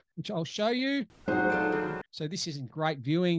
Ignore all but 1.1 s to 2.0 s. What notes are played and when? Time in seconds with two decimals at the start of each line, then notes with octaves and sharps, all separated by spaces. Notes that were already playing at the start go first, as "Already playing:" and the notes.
1.28 F#3 D#4 F#4 G#4 C5 F#5
1.50 F4 A4 D5
1.72 D#3 E3